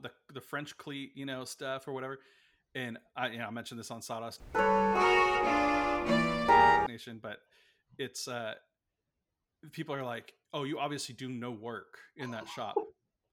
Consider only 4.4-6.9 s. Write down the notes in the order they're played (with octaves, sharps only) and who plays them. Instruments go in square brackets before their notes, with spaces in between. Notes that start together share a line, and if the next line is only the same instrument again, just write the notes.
[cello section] G3 [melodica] A4 [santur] B4 C#5
[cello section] F#4 A#4 [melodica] G#4 [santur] C#6
[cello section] D4 F4
E3 A#3 D5
[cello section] E2 [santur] G3 G#4 [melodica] A#4 A#5